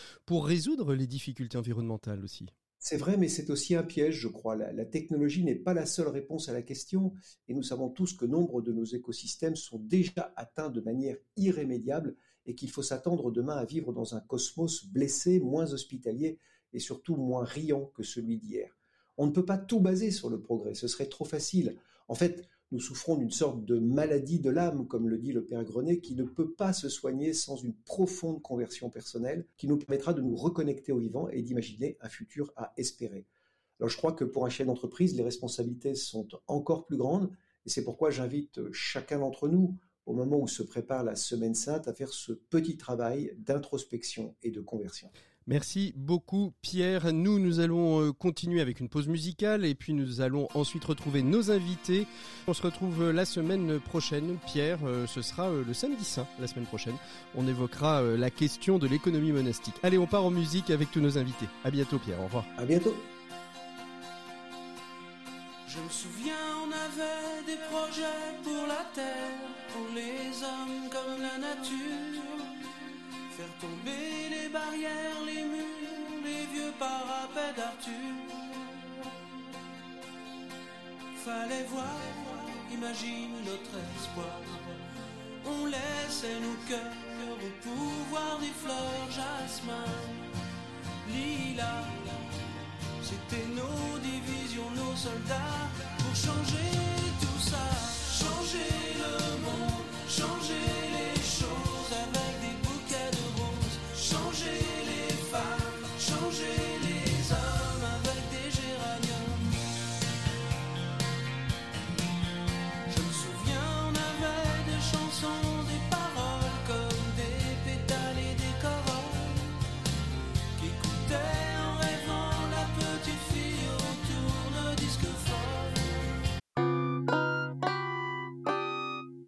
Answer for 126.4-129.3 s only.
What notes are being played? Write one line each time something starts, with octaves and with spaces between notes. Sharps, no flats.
C#3 B3 C4 F4 D6
D#4 B4 F6
F#4 G4 B5
D4 G4 D#6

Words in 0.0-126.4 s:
pour résoudre les difficultés environnementales aussi. C'est vrai, mais c'est aussi un piège, je crois. La, technologie n'est pas la seule réponse à la question, et nous savons tous que nombre de nos écosystèmes sont déjà atteints de manière irrémédiable, et qu'il faut s'attendre demain à vivre dans un cosmos blessé, moins hospitalier, et surtout moins riant que celui d'hier. On ne peut pas tout baser sur le progrès, ce serait trop facile. En fait, nous souffrons d'une sorte de maladie de l'âme, comme le dit le Père Grenet, qui ne peut pas se soigner sans une profonde conversion personnelle qui nous permettra de nous reconnecter au vivant et d'imaginer un futur à espérer. Alors je crois que pour un chef d'entreprise, les responsabilités sont encore plus grandes et c'est pourquoi j'invite chacun d'entre nous, au moment où se prépare la Semaine Sainte, à faire ce petit travail d'introspection et de conversion. Merci beaucoup Pierre. Nous, nous allons euh, continuer avec une pause musicale et puis nous allons ensuite retrouver nos invités. On se retrouve euh, la semaine prochaine. Pierre, euh, ce sera le samedi saint la semaine prochaine. On évoquera la question de l'économie monastique. Allez, on part en musique avec tous nos invités. À bientôt Pierre, au revoir. À bientôt. Je me souviens, on avait des projets pour la terre, pour les hommes comme la nature Faire tomber barrières, les murs, les vieux parapets d'Arthur. Fallait voir, imagine notre espoir. On laissait nos cœurs au pouvoir des fleurs jasmin, lila. C'était nos divisions, nos soldats pour changer